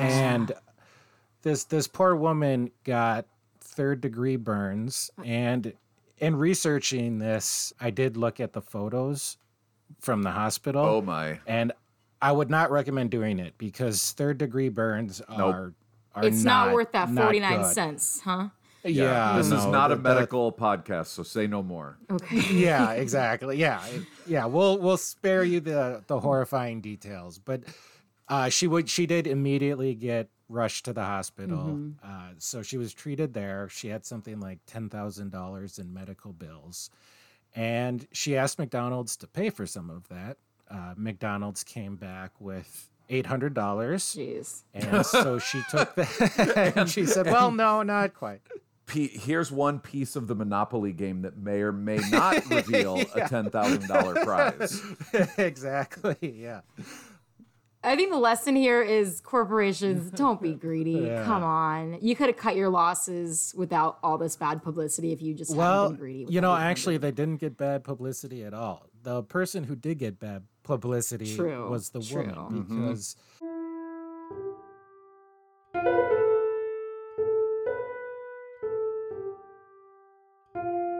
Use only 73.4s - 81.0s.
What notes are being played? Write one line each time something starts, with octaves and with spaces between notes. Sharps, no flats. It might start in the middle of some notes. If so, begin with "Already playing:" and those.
Already playing: E4
G4
F4
B4
B4
A4
A4
B4
A4
G4
F4